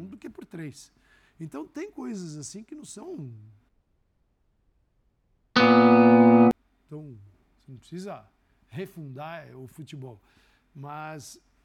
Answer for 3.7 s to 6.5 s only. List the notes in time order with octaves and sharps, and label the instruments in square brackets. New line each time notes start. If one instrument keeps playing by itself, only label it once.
[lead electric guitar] A#2 B3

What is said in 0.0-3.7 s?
um do que por três. Então tem coisas assim que não são